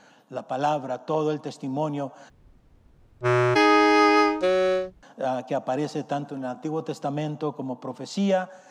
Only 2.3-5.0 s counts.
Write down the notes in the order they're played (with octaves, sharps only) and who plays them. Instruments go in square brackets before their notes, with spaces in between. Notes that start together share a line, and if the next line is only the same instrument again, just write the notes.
[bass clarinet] B2
[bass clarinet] D#4 [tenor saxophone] G#4
[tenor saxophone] F#3